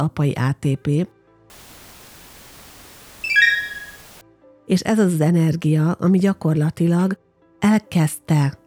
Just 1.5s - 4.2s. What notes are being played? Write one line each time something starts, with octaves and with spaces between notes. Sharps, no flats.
E7
D7
G#6
A#6
G#6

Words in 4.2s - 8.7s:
és ez az energia, ami gyakorlatilag elkezdte